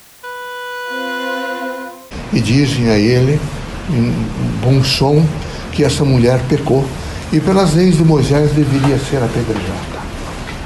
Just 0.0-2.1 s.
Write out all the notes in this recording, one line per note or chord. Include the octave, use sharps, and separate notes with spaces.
B4
C4 F4